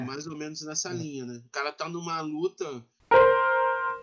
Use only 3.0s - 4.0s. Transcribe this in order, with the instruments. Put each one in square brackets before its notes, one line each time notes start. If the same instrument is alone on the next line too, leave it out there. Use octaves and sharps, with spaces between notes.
[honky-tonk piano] A#4 C5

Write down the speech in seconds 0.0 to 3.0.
mais ou menos nessa é. linha, né? O cara tá numa luta